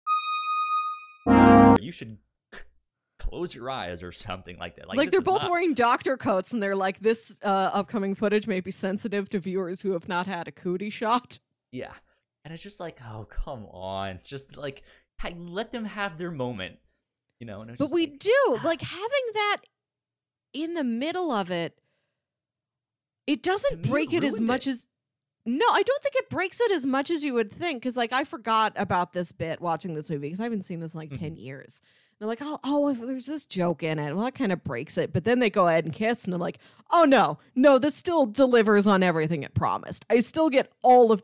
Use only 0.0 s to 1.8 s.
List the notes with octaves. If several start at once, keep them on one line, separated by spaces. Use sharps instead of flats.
D#6
C#2 G#2 A#3 C4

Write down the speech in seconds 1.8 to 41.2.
you should c- close your eyes or something like that." Like, like they're both not- wearing doctor coats and they're like this uh, upcoming footage may be sensitive to viewers who have not had a cootie shot Yeah, and it's just like, oh come on, just like let them have their moment, you know. But we like, do like having that in the middle of it it doesn't me, it break it as much it. as no i don't think it breaks it as much as you would think because like i forgot about this bit watching this movie because i haven't seen this in like Mhm. 10 years and i'm like oh, oh if there's this joke in it well that kind of breaks it but then they go ahead and kiss and i'm like oh no no this still delivers on everything it promised i still get all of